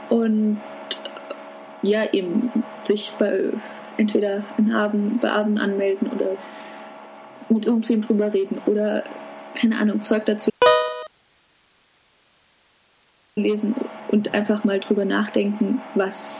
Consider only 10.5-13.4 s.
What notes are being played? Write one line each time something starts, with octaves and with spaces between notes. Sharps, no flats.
B4 D#5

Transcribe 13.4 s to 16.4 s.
lesen und einfach mal drüber nachdenken, was